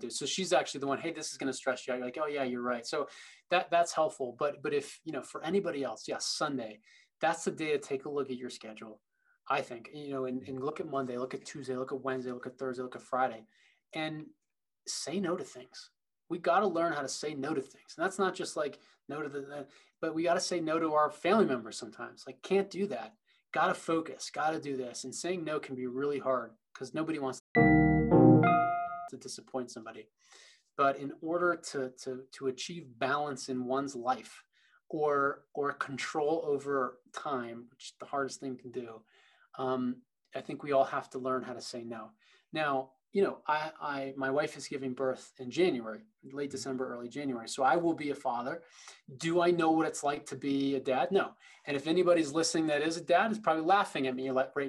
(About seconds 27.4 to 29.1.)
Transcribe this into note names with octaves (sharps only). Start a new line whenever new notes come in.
C2 D#3 A#3 B6
B2 D#3 F3
F5 D#6